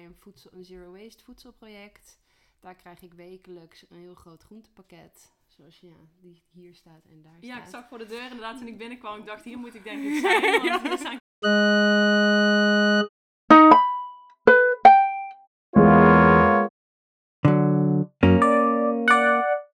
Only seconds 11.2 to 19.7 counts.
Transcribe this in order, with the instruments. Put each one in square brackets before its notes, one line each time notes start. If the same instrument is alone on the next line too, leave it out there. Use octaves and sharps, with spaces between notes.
[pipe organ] G#3 D#5 F#6
[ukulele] D#4
B5
B4
G5
[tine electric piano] E2 [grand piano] G#3 [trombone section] A#3 B3 F4 [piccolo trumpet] C#5
[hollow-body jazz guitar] D3 F#3
[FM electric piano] F#2 [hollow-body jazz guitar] A#3 C#4
[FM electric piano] D5
D5 F#5